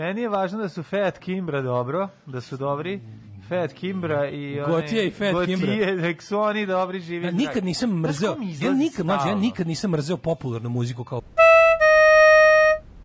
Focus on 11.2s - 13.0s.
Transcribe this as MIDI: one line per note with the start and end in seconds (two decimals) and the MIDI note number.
11.38 11.72 76
11.81 12.71 75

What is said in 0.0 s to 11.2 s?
Meni je važno da su Fat Kimbra dobro, da su dobri. Fat Kimbra i one, Gotije i Fat Gotije, Kimbra. nek su oni dobri živi. Ja nikad nisam Znaš mrzeo, ja nikad, mlađe, ja nikad nisam mrzeo popularnu muziku kao